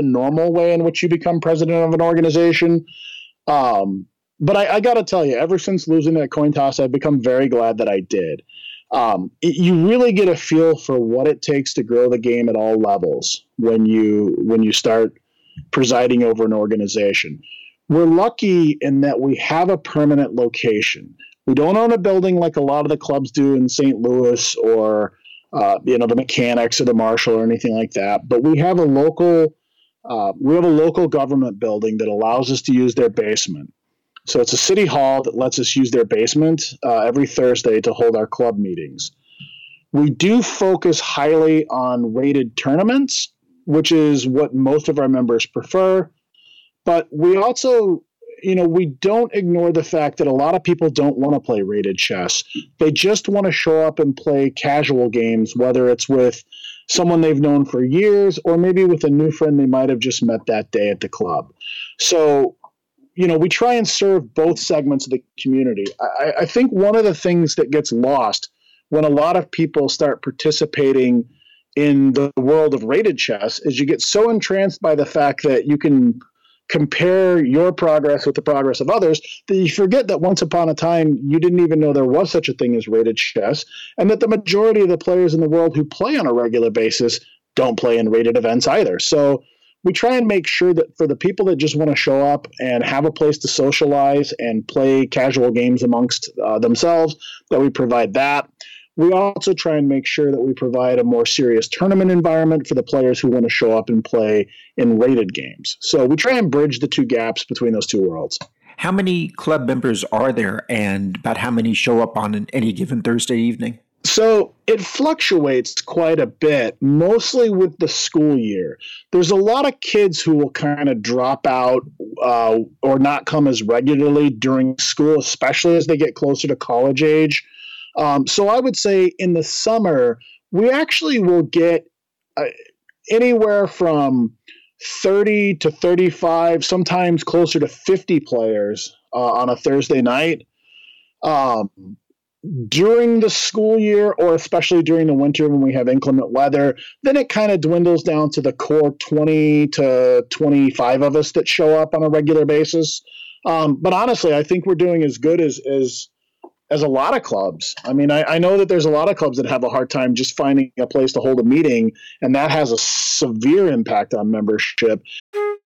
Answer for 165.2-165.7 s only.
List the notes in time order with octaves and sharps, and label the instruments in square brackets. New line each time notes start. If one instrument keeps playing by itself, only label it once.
[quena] G#4